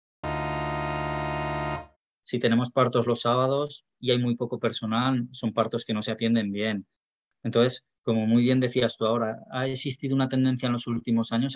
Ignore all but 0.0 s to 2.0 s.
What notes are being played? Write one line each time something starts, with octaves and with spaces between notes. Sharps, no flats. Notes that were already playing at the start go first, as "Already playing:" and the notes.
D2 D#4 F4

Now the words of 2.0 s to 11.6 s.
Si tenemos partos los sábados y hay muy poco personal, son partos que no se atienden bien. Entonces, como muy bien decías tú ahora, ha existido una tendencia en los últimos años